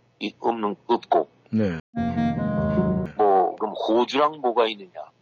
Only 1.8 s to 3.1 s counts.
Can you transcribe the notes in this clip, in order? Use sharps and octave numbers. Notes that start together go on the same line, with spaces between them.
F1 A#3
D#3 A#3
F1 G#3
D#2
F#3